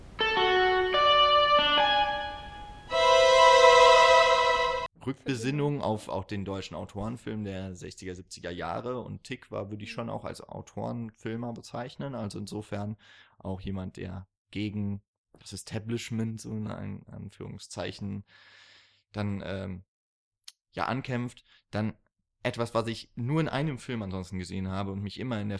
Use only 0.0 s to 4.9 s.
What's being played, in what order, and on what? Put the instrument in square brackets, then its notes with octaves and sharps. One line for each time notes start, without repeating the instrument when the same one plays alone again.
[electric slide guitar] A4
F#4
D5
D4
G#5
[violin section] B4 C5 E5 B5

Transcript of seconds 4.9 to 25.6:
Rückbesinnung auf auch den deutschen Autorenfilm der 60er, 70er Jahre und Tick war, würde ich schon auch als Autorenfilmer bezeichnen. Also insofern auch jemand, der gegen das Establishment, so in An- Anführungszeichen, dann ähm, ja ankämpft, dann etwas, was ich nur in einem Film ansonsten gesehen habe und mich immer in der